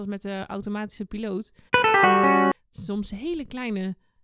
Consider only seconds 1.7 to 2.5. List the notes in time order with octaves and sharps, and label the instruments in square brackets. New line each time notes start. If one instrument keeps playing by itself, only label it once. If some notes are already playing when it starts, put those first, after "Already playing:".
[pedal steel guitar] B4
A4
G4
G3 F#4
C#4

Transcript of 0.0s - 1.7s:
als met de automatische piloot,